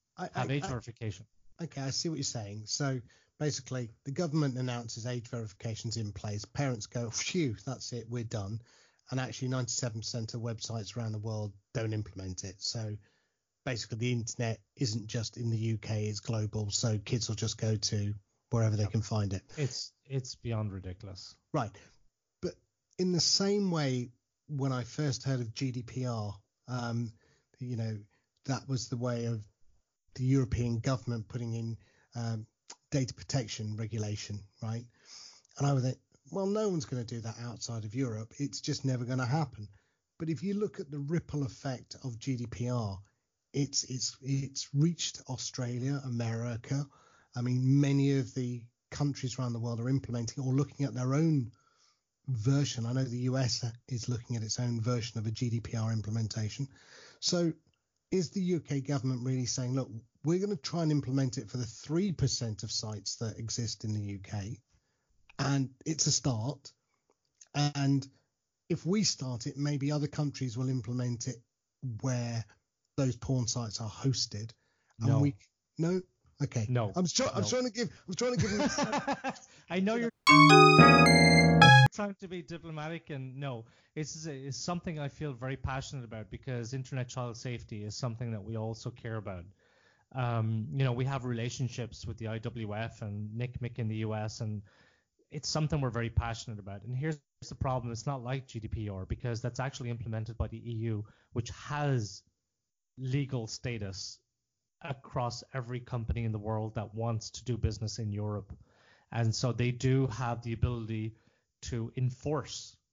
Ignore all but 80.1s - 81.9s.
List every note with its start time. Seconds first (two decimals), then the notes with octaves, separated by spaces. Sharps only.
80.27 D#3 D4 C6 C#6
80.49 F#4 G#4 G5 D#6
80.79 E2 A#3 C#4
81.06 C7
81.62 C3 G#5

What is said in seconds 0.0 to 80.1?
I, have age I, verification. Okay, I see what you're saying. So basically, the government announces age verifications in place. Parents go, phew, that's it, we're done. And actually, 97% of websites around the world don't implement it. So basically, the internet isn't just in the UK; it's global. So kids will just go to wherever they can find it. It's it's beyond ridiculous. Right, but in the same way, when I first heard of GDPR, um, you know, that was the way of the European government putting in um, data protection regulation, right? And I would think, well, no one's going to do that outside of Europe. It's just never going to happen. But if you look at the ripple effect of GDPR, it's it's it's reached Australia, America. I mean, many of the countries around the world are implementing or looking at their own version. I know the US is looking at its own version of a GDPR implementation. So is the UK government really saying, look, we're going to try and implement it for the 3% of sites that exist in the UK? And it's a start. And if we start it, maybe other countries will implement it where those porn sites are hosted. And no. we no okay no I'm, try, I'm trying to give I'm trying to give I know you're